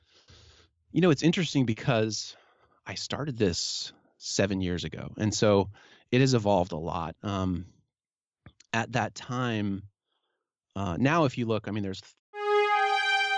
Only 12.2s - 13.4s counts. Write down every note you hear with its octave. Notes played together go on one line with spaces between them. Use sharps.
G#4
G5